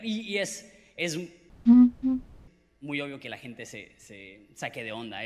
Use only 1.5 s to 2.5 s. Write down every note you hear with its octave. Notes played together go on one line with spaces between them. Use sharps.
A#3
B3
C4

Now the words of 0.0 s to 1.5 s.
Y, es, es